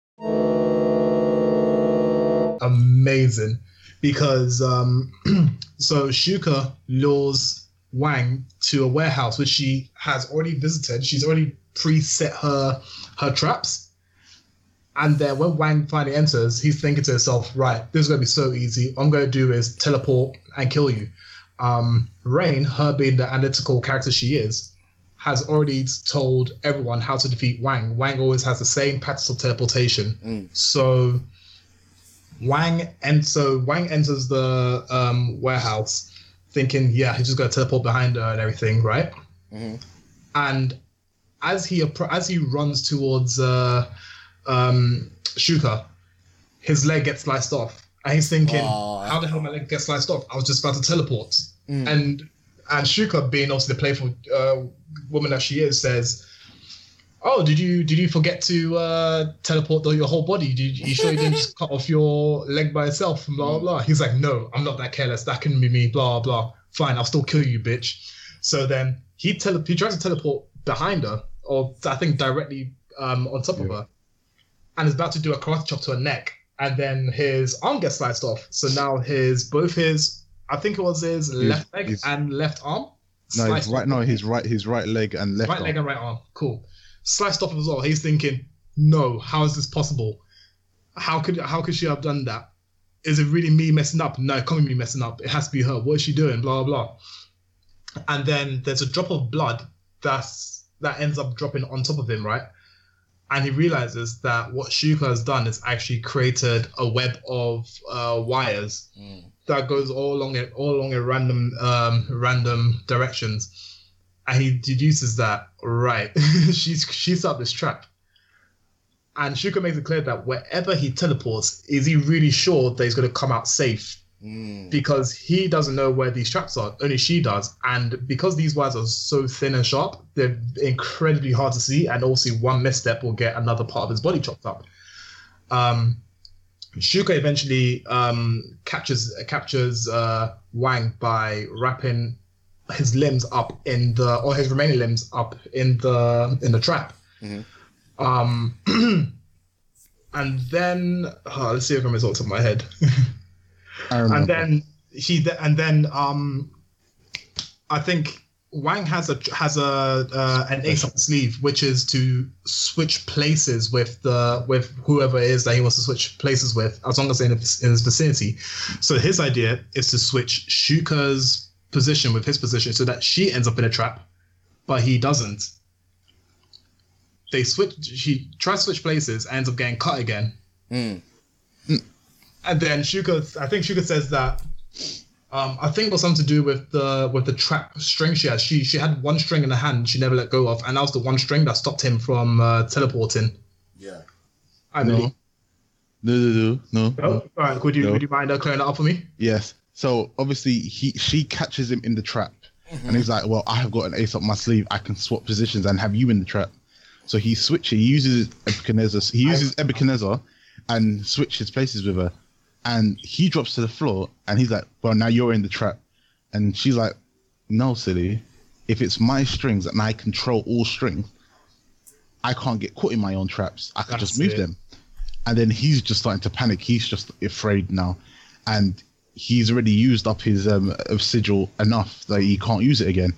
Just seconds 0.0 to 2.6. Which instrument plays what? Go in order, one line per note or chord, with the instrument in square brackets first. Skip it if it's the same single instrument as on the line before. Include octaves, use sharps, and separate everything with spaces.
[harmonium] D2 D#3 E3 A3 A#5